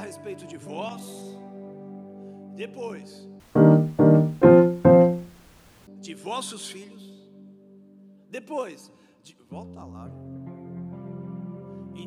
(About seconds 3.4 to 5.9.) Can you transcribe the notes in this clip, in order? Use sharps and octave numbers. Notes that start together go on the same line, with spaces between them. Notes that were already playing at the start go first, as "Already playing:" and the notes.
D#3 G3 A#3 D4
D#3 G3 A#3 D4
F3 C4 F4 C5
F3 C4 F4 C5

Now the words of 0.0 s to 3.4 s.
respeito de vós, depois